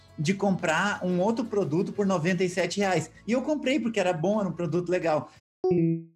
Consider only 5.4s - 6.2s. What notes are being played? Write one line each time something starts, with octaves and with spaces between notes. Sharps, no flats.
F#4
F3
E3